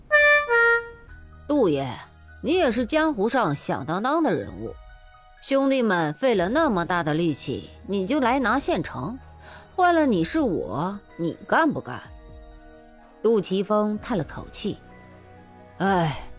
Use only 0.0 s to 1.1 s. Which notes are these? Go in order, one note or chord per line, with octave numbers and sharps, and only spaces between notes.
D5
A#4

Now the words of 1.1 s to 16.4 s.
杜爷，你也是江湖上响当当的人物，兄弟们费了那么大的力气，你就来拿现成？换了你是我，你干不干？”杜琪峰叹了口气：“哎。”